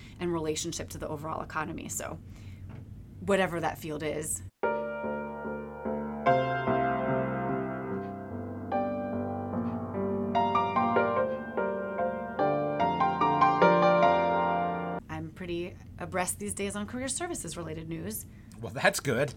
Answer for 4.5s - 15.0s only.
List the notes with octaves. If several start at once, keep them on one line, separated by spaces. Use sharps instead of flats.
D2 A#4 D5
D2
D2
D2
C3 C5 F5
C2
C3
C3
G2
G1
G1 D5 G5
G1
A#1
G3
G3 F5 A#5
A#5 D6
A#1 G5 C6
A#4 D5
D2 C5
G3 A#4 D5
D2 C5 F5
D3 D5 G5
F2 F5 A#5
G5 C6
D3 A#5 D6
G5 C6
F3 A#4 D5
D5 G5
F2 F5 A#5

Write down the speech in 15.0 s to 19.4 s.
I'm pretty abreast these days on career services related news. Well, that's good.